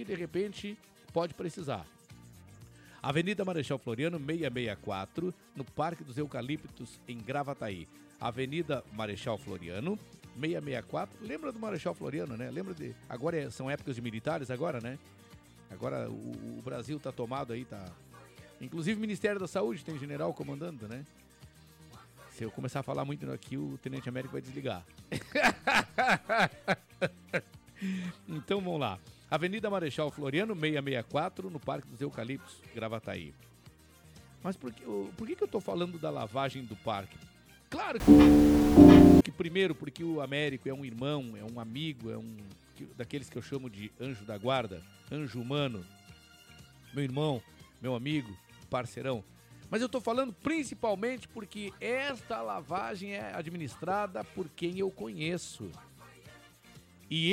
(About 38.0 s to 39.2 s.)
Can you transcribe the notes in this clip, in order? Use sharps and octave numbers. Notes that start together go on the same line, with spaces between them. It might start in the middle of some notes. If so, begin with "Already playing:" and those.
D2 D3 A3
F2 D3 G3 D4 F4